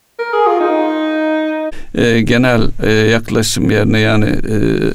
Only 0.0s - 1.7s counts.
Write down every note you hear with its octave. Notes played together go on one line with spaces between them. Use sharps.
A#4
G#4
F4
D#4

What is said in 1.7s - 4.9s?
e, genel e, yaklaşım yerine yani e,